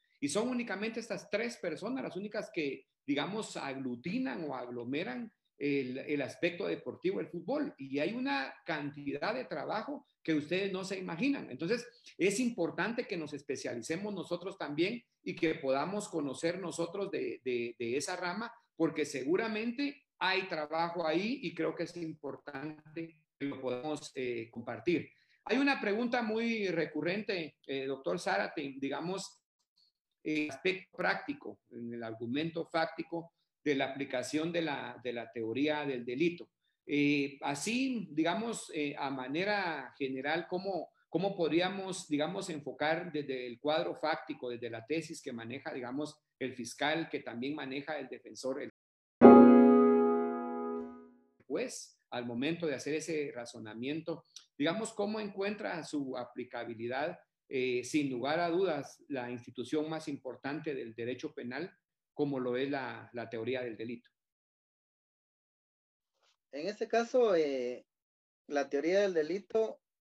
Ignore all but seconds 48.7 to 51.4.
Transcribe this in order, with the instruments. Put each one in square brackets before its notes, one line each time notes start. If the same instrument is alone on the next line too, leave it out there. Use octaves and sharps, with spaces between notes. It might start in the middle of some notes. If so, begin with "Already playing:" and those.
[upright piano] B3 C#4 F4 G#4